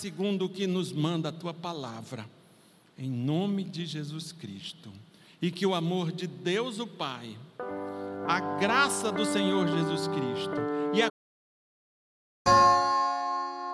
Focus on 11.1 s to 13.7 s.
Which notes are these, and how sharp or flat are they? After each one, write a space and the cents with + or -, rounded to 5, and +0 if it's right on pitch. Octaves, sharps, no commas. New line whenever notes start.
C#4 +0 F4 +35